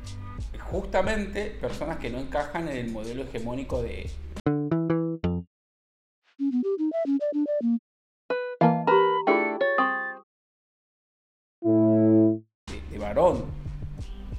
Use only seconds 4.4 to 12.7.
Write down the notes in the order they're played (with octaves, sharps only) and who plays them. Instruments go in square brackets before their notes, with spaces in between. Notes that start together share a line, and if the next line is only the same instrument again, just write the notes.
[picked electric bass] D3
E3
E3
F2
[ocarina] C#4
B3
G4
D#4
E5
C#4
D5
D4
D5
A#3
[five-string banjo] B4
[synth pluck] E3 A#3 [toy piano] D#5 A5 [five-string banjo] F5
[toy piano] G4 A#5 [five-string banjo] A#4 B4 [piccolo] B5
[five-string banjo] A3 D4 E4 [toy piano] F4 G#4 G5 [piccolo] C#7
[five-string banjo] C#5 [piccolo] A6
[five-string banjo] C4 [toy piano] C#6 D#6
[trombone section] A2 E4